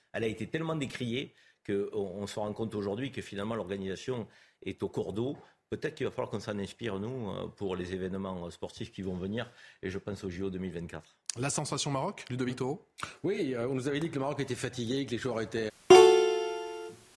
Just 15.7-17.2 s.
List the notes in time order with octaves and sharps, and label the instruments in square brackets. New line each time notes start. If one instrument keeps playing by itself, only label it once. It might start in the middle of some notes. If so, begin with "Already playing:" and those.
[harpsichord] F4 A4 [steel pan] F#4